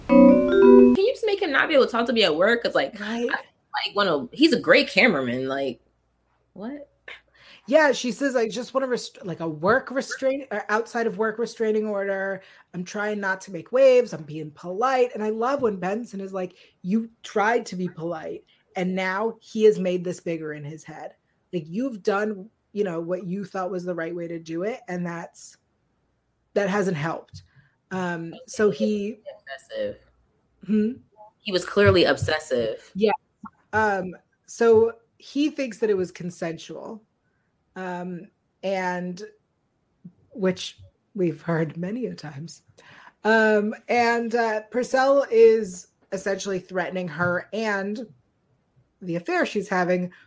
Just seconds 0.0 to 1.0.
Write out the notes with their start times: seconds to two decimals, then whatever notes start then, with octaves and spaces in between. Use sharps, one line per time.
0.09 F#3 B3 C#4 D#4 C5 C#5
0.29 C4 F#4 D5
0.48 F4 G4
0.62 B3 F#4 G4 B4
0.79 B3